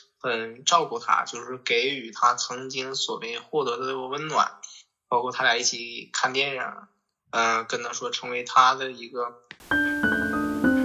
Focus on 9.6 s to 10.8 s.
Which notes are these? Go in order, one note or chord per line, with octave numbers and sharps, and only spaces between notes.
D4 G6
A3 F#6
G6
F#6
D4 D#6
C4 F#6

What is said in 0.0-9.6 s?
很照顾他，就是给予他曾经所谓获得的温暖，包括他俩一起看电影，嗯，跟他说成为他的一个